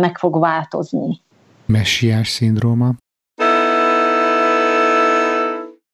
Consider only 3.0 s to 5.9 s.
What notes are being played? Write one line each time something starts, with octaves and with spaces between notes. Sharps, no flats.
B3 D#4 E4 A4 B4